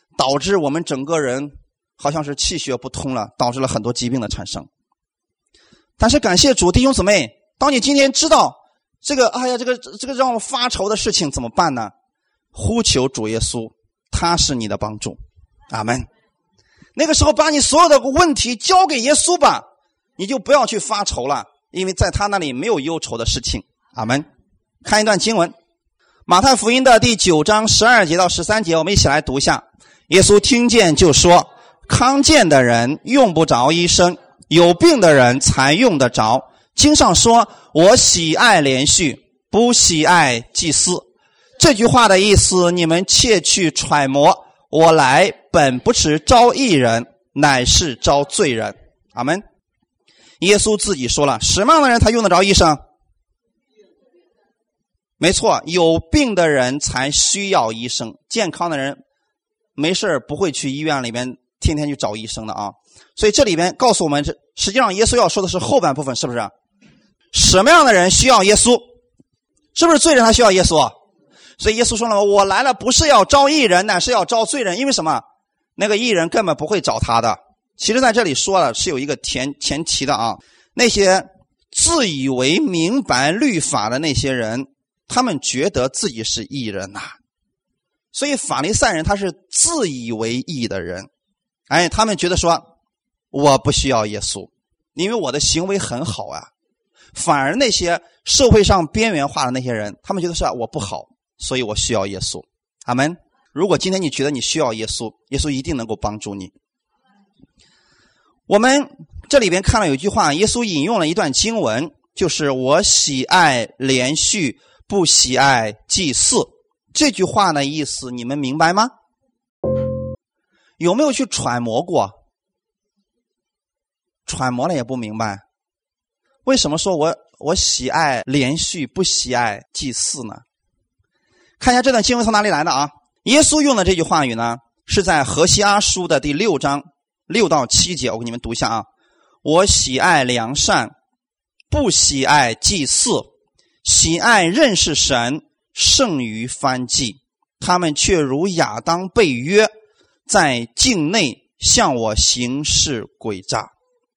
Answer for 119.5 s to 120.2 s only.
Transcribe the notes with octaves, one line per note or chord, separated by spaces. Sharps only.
F1 C5